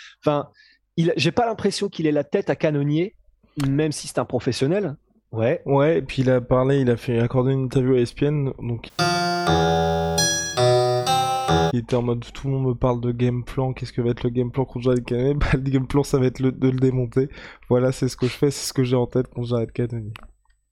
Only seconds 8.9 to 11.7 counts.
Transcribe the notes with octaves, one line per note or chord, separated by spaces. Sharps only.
F3
E2
G#5
B2
C4
E2